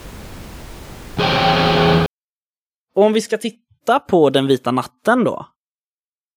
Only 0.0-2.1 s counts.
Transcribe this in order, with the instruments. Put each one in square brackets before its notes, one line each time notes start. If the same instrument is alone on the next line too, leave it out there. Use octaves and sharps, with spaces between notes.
[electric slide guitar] E2 G#4 C5 C#5 G5